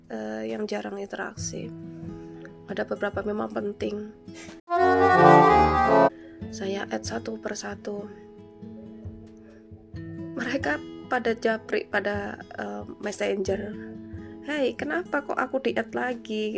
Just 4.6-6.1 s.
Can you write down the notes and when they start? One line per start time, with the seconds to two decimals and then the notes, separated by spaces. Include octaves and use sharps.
4.70 F4
4.77 F#2 F#4
5.00 G4
5.08 F#4
5.13 D3 F3 G4
5.24 G4
5.40 G4
5.48 D#2 G#4
5.72 G4
5.83 C#3 F3 A3